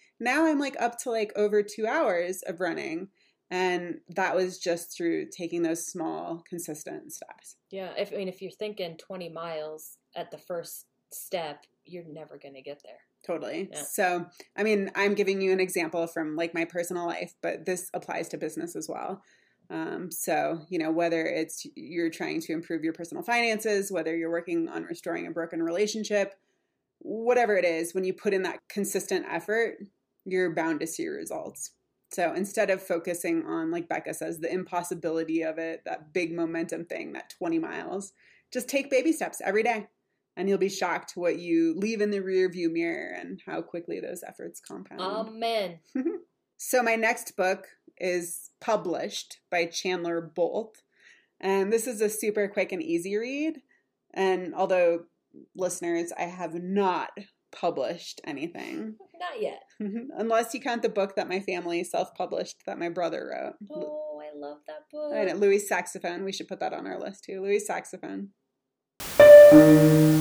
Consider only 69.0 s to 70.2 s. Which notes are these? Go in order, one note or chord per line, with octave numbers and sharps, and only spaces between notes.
D5
D#3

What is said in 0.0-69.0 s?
now I'm like up to like over 2 hours of running. And that was just through taking those small, consistent steps. Yeah. If, I mean, if you're thinking 20 miles at the first step, you're never going to get there. Totally. Yeah. So, I mean, I'm giving you an example from like my personal life, but this applies to business as well. Um, so, you know, whether it's you're trying to improve your personal finances, whether you're working on restoring a broken relationship, whatever it is, when you put in that consistent effort, you're bound to see results. So instead of focusing on, like Becca says, the impossibility of it, that big momentum thing, that 20 miles, just take baby steps every day and you'll be shocked what you leave in the rear view mirror and how quickly those efforts compound. Amen. so my next book is published by Chandler Bolt. And this is a super quick and easy read. And although listeners, I have not published anything. Not yet. Unless you count the book that my family self published that my brother wrote. Oh, I love that book. I know, Louis Saxophone. We should put that on our list too. Louis Saxophone